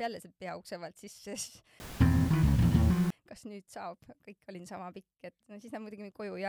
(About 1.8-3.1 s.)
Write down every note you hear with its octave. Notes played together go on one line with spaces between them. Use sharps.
D#1 E2 G2 C4
D#3 E3
C#2 C#3
A#1 E2
D#2 A2
F3 F#3